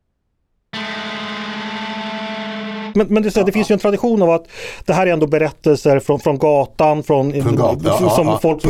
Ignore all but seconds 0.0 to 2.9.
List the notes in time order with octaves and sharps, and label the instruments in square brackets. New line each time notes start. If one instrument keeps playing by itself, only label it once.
[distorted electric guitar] G#3 A3